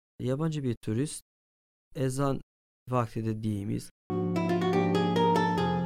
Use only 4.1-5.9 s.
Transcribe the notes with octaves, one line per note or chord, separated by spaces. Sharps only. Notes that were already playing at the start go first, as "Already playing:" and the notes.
Already playing: G#2 F3 A#3 D4 F#4
E4
F4
F#4
G#2 F3 A#3 D4 G4
G#4
A#4
A4
F2 C3 F3 G#4